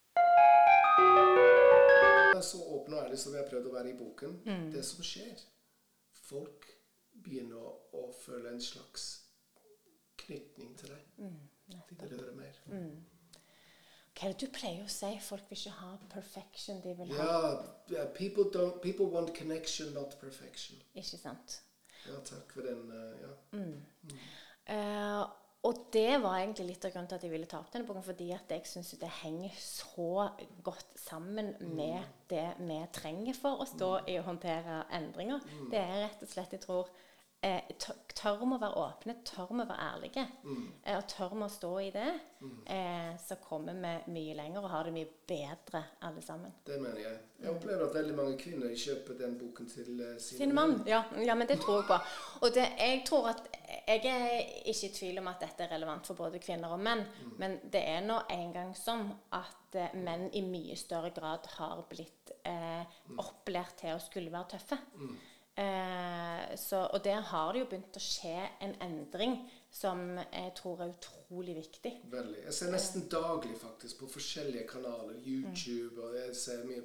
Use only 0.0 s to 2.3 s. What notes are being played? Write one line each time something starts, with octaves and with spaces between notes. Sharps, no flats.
F5
G#5
G5
D#6
F#4
D5
B4
C#5
A5
G#6
G4
G6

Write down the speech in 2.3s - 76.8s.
er så åpen og ærlig som vi har prøvd å være i boken, det som skjer Folk begynner å, å føle en slags knytning til deg. De vil høre mer. Hva er det du pleier å si? Folk vil ikke ha perfection. De vil ha Ja, yeah, people, don't, people want connection, not perfection. Ikke sant? Ja, takk for den. Uh, ja. Eh, og det var egentlig litt av grunnen til at jeg ville ta opp denne boken, fordi at jeg syns det henger så godt sammen med det vi trenger for å stå i å håndtere endringer. Det er rett og slett, jeg tror eh, tør vi å være åpne, tør vi å være ærlige, eh, og tør vi å stå i det, eh, så kommer vi mye lenger og har det mye bedre alle sammen. Det mener jeg. Jeg opplever at veldig mange kvinner kjøper den boken til eh, Sin mann. Ja, ja, men det tror jeg på. Og det, jeg tror at jeg er ikke i tvil om at dette er relevant for både kvinner og menn, men det er nå engang sånn at eh, menn i mye større grad har blitt eh, opplært til å skulle være tøffe. Eh, så, og der har det jo begynt å skje en endring som jeg tror er utrolig viktig. Veldig. Jeg ser nesten daglig faktisk på forskjellige kanaler, YouTube, og jeg ser mye